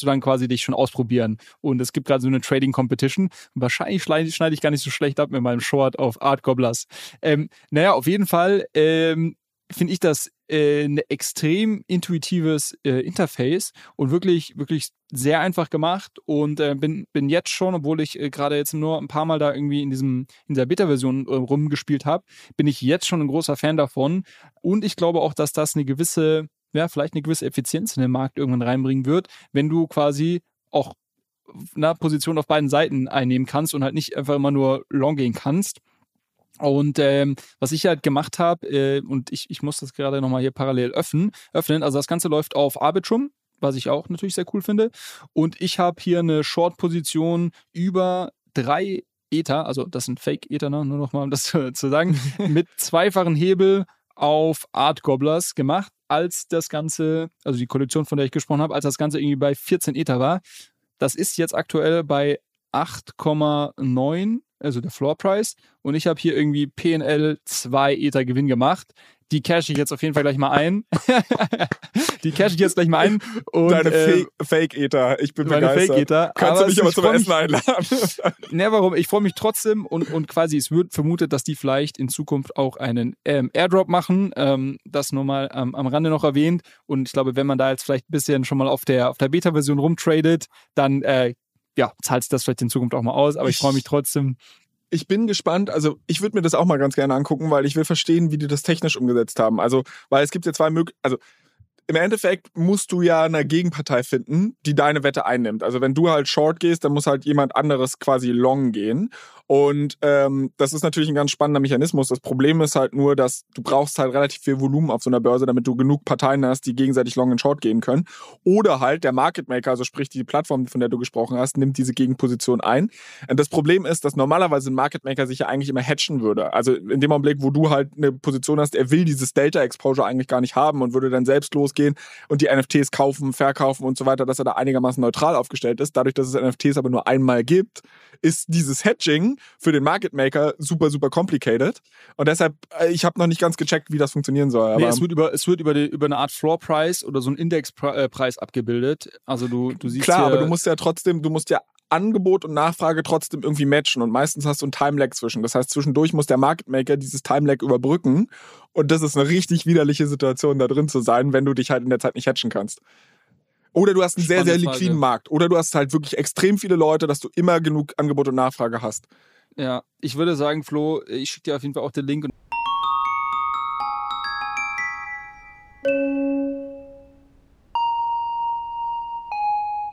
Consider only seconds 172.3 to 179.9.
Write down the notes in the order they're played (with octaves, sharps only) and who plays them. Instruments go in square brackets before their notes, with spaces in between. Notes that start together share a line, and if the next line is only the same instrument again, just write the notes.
[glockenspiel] A#5
C#6
D#6
C#7
D#6
E6
G#5
E6
G#6
G#5
D7
B6
[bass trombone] C#4 [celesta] C#5 E7
[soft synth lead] A#5
G#5